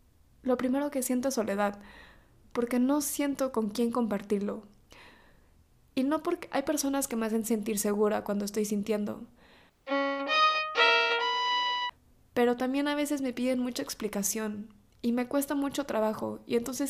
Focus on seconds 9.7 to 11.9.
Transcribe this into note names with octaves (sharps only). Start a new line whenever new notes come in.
C#4
D#5 D#6
A#4 E5
B5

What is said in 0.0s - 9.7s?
lo primero que siento es soledad, porque no siento con quién compartirlo, y no porque hay personas que me hacen sentir segura cuando estoy sintiendo,